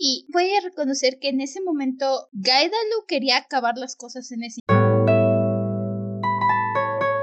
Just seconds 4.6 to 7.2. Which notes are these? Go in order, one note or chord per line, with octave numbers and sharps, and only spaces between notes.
A2 G3 B3 C#5
E5
B5
B5
A5
C#5
C#5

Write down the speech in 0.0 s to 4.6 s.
Y voy a reconocer que en ese momento Gaidalu quería acabar las cosas en ese